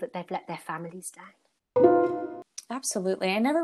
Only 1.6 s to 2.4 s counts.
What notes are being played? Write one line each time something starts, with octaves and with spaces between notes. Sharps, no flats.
D#4 F4 B4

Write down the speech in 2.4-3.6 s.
Absolutely. I never